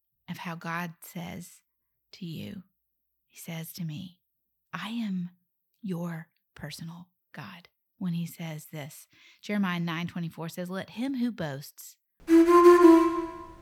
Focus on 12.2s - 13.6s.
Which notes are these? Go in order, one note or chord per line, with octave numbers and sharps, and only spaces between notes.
E4
F4
F4
E4